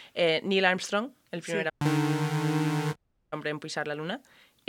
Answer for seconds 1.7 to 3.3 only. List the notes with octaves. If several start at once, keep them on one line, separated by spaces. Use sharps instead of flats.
D3 D#3